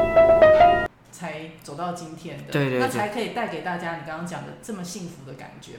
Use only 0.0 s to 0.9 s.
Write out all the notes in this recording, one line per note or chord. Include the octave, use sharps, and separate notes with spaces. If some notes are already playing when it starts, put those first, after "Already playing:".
Already playing: E5
E5
E5
D#5
F5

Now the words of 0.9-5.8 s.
才走到今天的，对对，对，那才可以带给大家你刚刚讲的这么幸福的感觉。